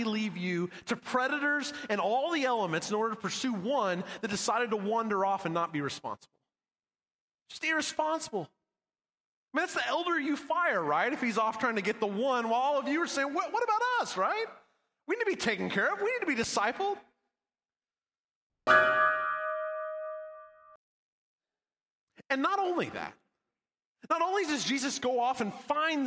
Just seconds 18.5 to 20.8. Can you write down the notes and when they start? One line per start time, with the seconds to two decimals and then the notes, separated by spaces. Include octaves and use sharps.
18.67 D#5 D6 D#6 F6 F#6 G#6